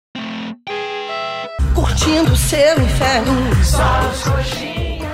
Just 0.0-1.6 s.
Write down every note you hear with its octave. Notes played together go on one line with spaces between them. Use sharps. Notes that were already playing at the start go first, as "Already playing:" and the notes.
A3 C4
G#4 B4 G5
E5